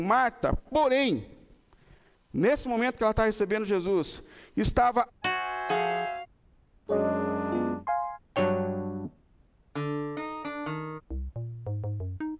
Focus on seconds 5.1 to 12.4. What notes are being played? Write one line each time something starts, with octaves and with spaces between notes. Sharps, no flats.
F#4 C5 E5 G#5
F3 G#4 F5 F#5
F#2 G#3 D4 G#4 C#5 D#5
B3 F4
F5 G#5 C6
G2 F#3 D4 C#5 G5
D3
D#4
D4
D#3
C2
A#2
G#2
G#2
F#2
D#4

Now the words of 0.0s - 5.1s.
Marta, porém, nesse momento que ela está recebendo Jesus, estava